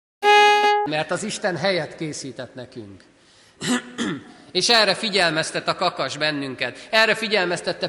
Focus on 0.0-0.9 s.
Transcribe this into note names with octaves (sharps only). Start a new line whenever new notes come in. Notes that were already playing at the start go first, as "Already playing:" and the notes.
G#4